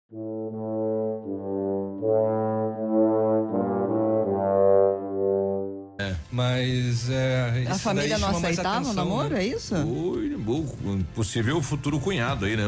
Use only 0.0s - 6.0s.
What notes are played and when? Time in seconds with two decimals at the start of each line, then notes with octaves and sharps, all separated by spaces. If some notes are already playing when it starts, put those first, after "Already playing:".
0.12 A2
0.51 A2
1.25 G2
2.01 A2
2.75 A2
3.50 G2 A#2
3.87 A2
4.24 G2
5.00 G2